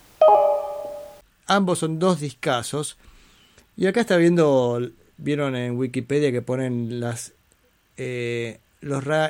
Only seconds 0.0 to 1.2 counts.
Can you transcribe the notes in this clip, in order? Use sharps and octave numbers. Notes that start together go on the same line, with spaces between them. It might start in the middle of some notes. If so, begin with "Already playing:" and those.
D#5
G#4
D5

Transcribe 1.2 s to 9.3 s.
ambos son dos discazos. Y acá está viendo, vieron en Wikipedia que ponen las eh, los,